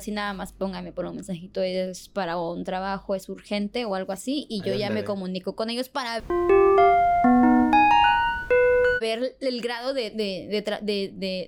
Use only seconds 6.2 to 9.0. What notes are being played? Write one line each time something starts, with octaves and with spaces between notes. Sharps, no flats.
F4
G4
F5
B3
D#4
G#5
A#5
F#6
B4
F#6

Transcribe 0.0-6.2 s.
así, nada más póngame por un mensajito, es para un trabajo, es urgente o algo así, y yo Ahí ya me comunico con ellos para